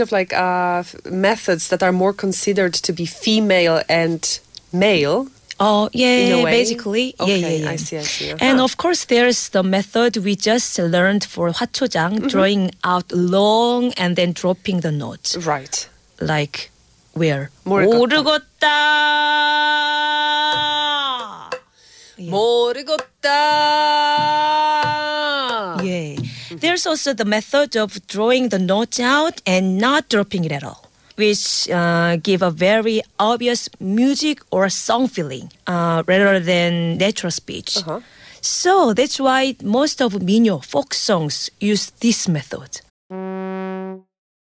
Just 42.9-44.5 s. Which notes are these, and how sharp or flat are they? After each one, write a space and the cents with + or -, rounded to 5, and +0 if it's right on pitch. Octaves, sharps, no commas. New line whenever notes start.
F#3 +35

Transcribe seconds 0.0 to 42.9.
of like uh, f- methods that are more considered to be female and male. oh yeah In a way? basically yeah Okay, yeah yeah I see, I see. and Uh-huh. of course there's the method we just learned for 화초장 Mm-hmm. drawing out long and then dropping the notes Right. like where 모르겠다. 모르겠다 모르겠다. Yeah. There's also the method of drawing the notes out and not dropping it at all, which uh, give a very obvious music or song feeling uh, rather than natural speech. Uh-huh. So that's why most of Minyo folk songs use this method.